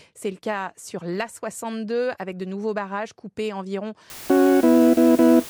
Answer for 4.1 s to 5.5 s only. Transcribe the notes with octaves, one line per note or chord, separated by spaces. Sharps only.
C#4 F#4
B3 E4
B3 E4
B3 E4